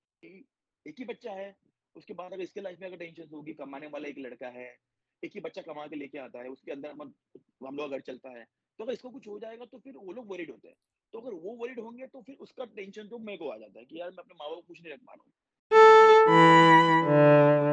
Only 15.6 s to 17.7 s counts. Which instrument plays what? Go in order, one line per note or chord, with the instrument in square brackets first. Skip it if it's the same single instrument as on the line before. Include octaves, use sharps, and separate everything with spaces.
[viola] A4
E3 B5
D3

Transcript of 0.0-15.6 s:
ایک ہی بچہ ہے اس کے بعد اگر اس کے لائف میں اگر ٹینشن ہوگی، کمانے والا ایک لڑکا ہے، ایک ہی بچہ کما کے لے کے آتا ہے، اس کے اندر ہم لوگ اگر چلتا ہے، تو اگر اس کو کچھ ہو جائے گا تو پھر وہ لوگ وریڈ ہوتے ہیں۔ تو اگر وہ وریڈ ہوں گے تو پھر اس کا ٹینشن تو میرے کو آ جاتا ہے کہ یار میں اپنے ماں باپ کو کچھ نہیں رکھ پا رہا ہوں۔